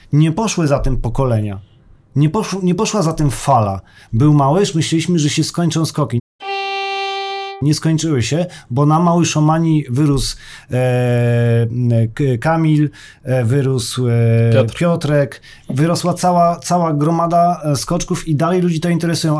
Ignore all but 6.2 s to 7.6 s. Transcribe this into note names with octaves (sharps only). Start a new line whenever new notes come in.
G4